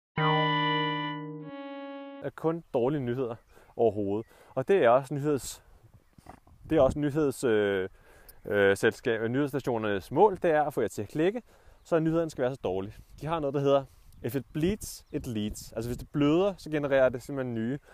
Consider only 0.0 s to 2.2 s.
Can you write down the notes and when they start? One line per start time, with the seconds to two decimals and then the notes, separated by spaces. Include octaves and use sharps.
0.18 D#3 D4 B5
1.43 C#4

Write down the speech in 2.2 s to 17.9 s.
er kun dårlige nyheder overhovedet. Og det er også nyheds, det er også nyheds, øh, øh, selskab, nyhedsstationernes mål, det er at få jer til at klikke, så nyhederne skal være så dårlige. De har noget, der hedder If it bleeds, it leads. Altså hvis det bløder, så genererer det simpelthen nye.